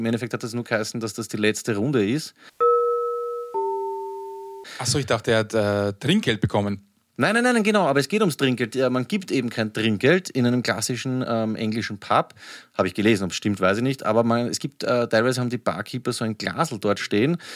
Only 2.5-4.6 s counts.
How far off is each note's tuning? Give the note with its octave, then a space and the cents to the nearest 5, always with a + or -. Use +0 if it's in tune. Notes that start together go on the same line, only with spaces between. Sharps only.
A#4 +40 E6 -25
G4 +0 A5 +40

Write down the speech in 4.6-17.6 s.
Achso, ich dachte, er hat äh, Trinkgeld bekommen. Nein, nein, nein, genau, aber es geht ums Trinkgeld. Man gibt eben kein Trinkgeld in einem klassischen ähm, englischen Pub. Habe ich gelesen, ob es stimmt, weiß ich nicht. Aber man, es gibt, äh, teilweise haben die Barkeeper so ein Glasel dort stehen